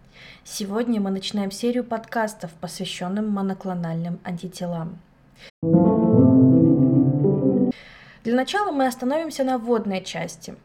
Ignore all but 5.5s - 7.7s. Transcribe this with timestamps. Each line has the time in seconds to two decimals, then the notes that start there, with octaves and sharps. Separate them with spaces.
5.63 E3
5.73 F3
5.84 A3
6.12 B2
6.17 C3
6.51 E3
6.64 D3
6.78 C3
6.93 D3
7.24 G3
7.41 C4
7.51 B3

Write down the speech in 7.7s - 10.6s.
для начала мы остановимся на вводной части.